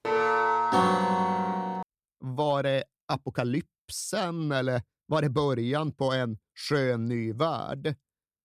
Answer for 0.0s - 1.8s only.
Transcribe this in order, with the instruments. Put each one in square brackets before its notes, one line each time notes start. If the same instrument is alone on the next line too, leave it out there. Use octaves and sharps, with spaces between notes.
[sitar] A#2 [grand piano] A4
[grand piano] G2 C#6 [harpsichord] F#3 B3 C4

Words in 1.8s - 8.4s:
Var det apokalypsen eller var det början på en skön ny värld?